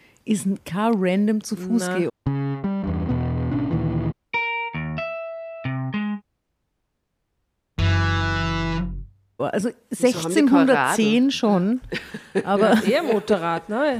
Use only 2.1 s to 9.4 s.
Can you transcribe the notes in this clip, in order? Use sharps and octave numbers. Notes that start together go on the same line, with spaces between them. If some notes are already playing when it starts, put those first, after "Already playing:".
C#3
G3
E2 G2
E2 B2 B3
G#1 B2 C#4 D4
D2 A#2 D#3 E3
A#4
D#2
E5
C3
G#3
F#1 E3